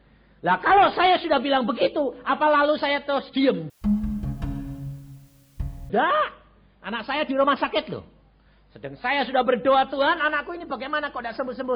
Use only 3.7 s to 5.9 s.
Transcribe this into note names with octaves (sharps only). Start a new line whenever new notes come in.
G#3
D3
C#3
C#3
C#3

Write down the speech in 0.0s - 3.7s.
Lah kalau saya sudah bilang begitu, apa lalu saya terus diem?